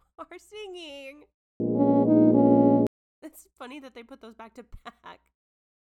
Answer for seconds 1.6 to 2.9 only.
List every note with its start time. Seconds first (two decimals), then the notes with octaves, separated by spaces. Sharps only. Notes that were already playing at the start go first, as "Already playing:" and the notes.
Already playing: A#1 A#2 G#3 B3
1.75 C#4
2.04 D#4
2.34 C#4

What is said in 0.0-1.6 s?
are singing.